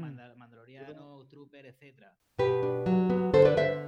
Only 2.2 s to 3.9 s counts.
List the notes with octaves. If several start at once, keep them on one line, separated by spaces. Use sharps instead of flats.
B2 G4 B4
D4
F#3
B3
D3 A4 C5
B4 D5
D3 C5 E5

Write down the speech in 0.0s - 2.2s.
Manda- mandaloriano, trooper, etcétera.